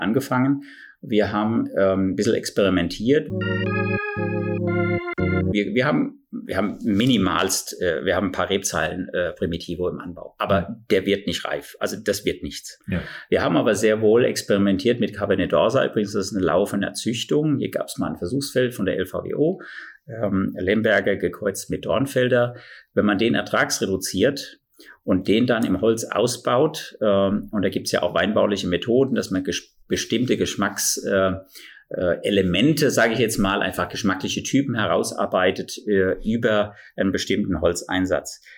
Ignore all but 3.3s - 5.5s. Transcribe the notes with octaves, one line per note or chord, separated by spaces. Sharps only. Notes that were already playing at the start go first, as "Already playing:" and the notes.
Already playing: G#2 F#3
A#4 A#5
G#4 G#5
G#2 F3
F4 F5
F#2 D#3 F#3 F4 F5